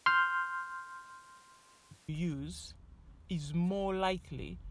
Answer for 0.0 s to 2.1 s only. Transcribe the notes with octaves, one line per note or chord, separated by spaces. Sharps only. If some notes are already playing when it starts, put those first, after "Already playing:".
C6 F6 G6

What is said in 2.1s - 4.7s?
use is more likely